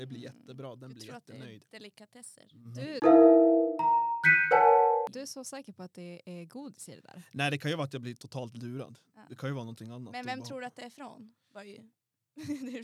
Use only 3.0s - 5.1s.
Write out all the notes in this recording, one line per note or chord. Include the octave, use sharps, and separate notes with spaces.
D#4 E4 A#4 B4 E5 F5
A#5
F#6 G6 B6 C#7 D#7
A#4 B4 C#5 F#5 G#5 A5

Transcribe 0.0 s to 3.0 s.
blir jättebra, den Du blir tror att det är jättenöjd. delikatesser? Mhm. Du,